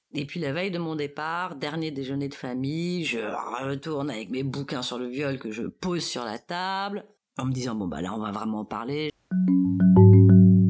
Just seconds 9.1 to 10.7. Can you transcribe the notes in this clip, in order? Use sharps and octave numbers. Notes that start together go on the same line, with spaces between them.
F#3
C#4
G#2
F#3
G#2
C#4
F#3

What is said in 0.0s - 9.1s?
Et puis la veille de mon départ, dernier déjeuner de famille, je retourne avec mes bouquins sur le viol que je pose sur la table en me disant bon bah là on va vraiment en parler.